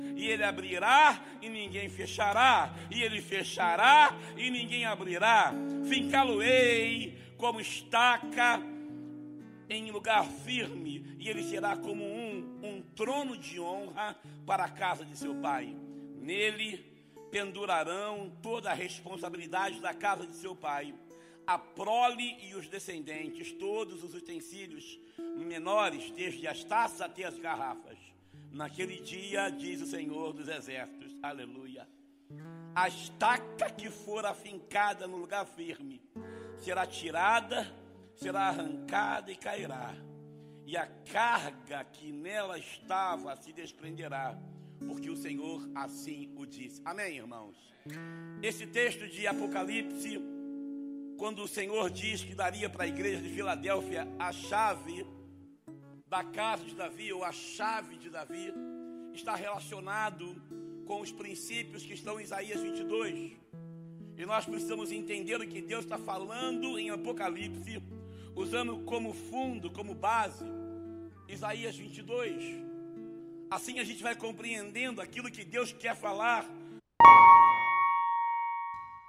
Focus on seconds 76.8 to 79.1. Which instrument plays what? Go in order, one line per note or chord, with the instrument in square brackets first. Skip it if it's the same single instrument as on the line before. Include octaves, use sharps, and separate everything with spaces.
[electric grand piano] A#5 C#6